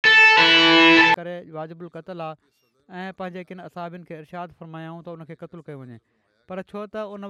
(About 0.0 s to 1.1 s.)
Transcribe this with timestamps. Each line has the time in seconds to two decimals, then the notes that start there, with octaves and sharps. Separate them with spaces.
0.05 A4
0.38 E4 B4
0.97 A4 A5